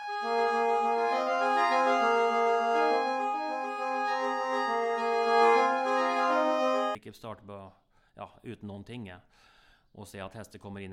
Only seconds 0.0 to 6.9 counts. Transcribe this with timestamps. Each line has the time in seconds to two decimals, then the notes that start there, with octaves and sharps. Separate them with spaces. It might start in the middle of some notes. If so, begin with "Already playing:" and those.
Already playing: G#5
0.08 G#4
0.23 A#3
0.37 G#4
0.52 A#3
0.67 G#4
0.82 A#3
0.96 F4 G#5
1.12 C4 D#5
1.26 C4 F5
1.41 G#4 G#5
1.55 F4 A#5
1.70 C4 G#5
1.85 G#4 F5
2.01 A#3
2.15 G#4
2.29 A#3
2.45 G#4
2.59 A#3
2.74 D#4 G#5
2.90 C4
3.04 C4
3.19 G#4
3.33 D#4
3.48 C4
3.63 G#4
3.77 C4
3.93 G#4
4.07 C4 A#5
4.22 G#4
4.37 C4
4.52 G#4
4.67 A#3
4.81 G#4
4.96 A#3 G#5
5.11 G#4
5.26 A#3
5.41 F4
5.55 C4
5.70 C4
5.85 G#4 G#5
5.96 F4 A#5
6.08 G#5
6.15 C4 F5
6.29 D#4 D#5
6.45 C4
6.59 C4
6.73 G#4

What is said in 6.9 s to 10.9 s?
inte starta ja, utan någonting. Ja. Och se att hästar kommer in